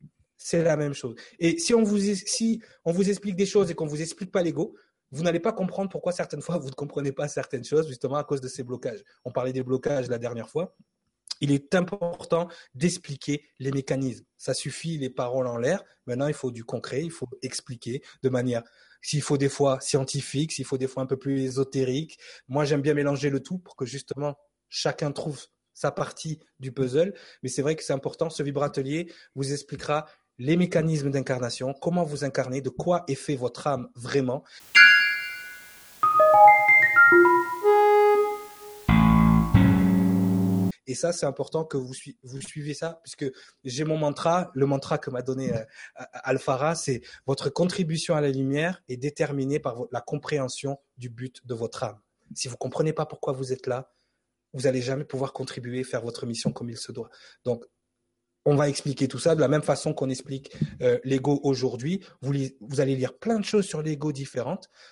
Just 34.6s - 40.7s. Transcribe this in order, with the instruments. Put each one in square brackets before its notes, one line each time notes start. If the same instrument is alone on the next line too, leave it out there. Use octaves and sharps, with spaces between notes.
[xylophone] F6 F#6 G#6 C7 D7 F7
[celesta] D#6
D#5
G#5
C7
C7
A#6
F6
F4
B5
[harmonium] G#4
[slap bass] A1
G#2 F#3 C#4